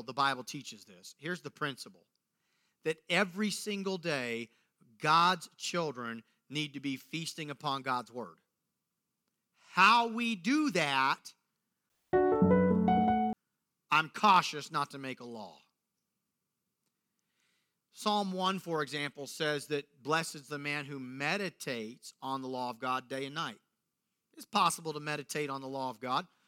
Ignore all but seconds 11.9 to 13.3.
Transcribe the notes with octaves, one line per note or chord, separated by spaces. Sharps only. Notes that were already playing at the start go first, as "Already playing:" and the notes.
D4 F#4
A4
F#2
B4
A3
F#5
A3
F#5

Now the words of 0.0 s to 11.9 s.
The Bible teaches this. Here's the principle that every single day, God's children need to be feasting upon God's word. How we do that,